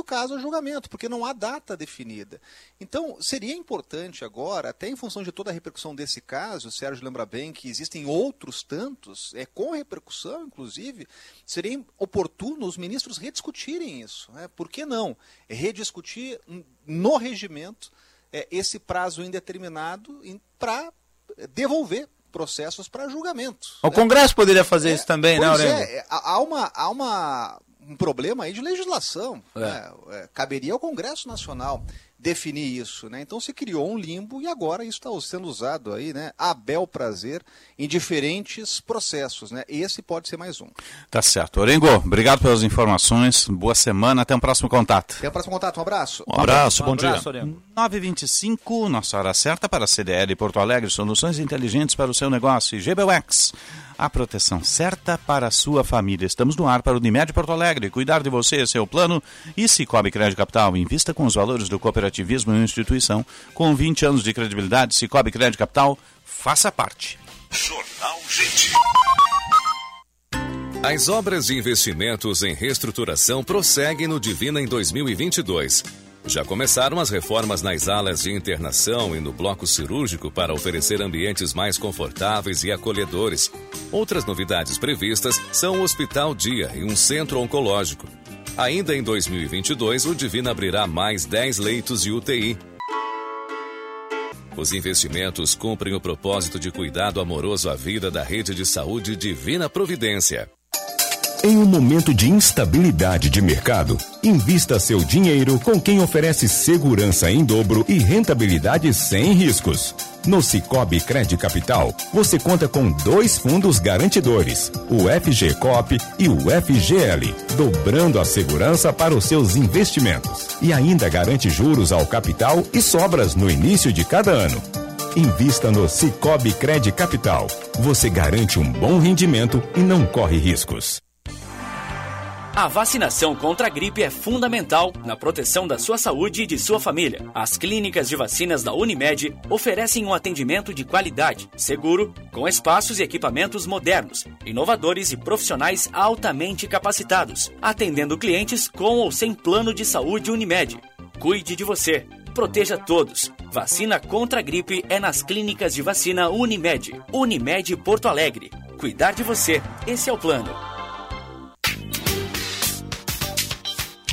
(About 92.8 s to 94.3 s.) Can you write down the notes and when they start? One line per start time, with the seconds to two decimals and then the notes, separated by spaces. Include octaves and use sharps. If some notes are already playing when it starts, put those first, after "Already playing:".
Already playing: B5
92.88 C#4 E4 A4
93.49 C#4 E4 A4
94.10 C#4 E4 A4